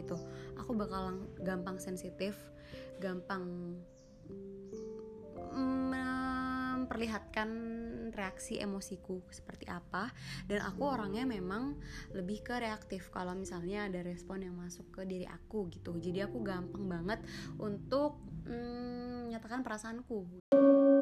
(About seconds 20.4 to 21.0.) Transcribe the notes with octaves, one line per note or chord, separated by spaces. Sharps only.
C#4 C#5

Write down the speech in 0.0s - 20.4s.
gitu. Aku bakal gampang sensitif gampang memperlihatkan reaksi emosiku seperti apa. Dan aku orangnya memang lebih ke reaktif kalau misalnya ada respon yang masuk ke diri aku gitu. Jadi aku gampang banget untuk mm, menyatakan perasaanku